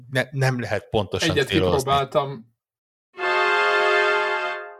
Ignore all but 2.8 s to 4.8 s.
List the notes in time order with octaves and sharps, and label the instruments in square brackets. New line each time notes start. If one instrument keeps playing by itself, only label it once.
[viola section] F#4 G#4 C5 D#5 F5 A5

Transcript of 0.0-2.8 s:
ne, nem lehet pontosan Egyet célozni. kipróbáltam,